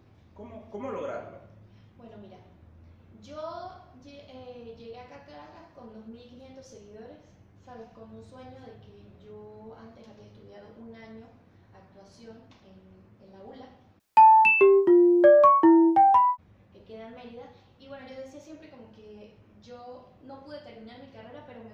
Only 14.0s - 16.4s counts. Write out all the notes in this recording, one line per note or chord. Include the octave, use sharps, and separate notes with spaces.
A5
E7
G4
F4
D5
C#6
E4
G5
B5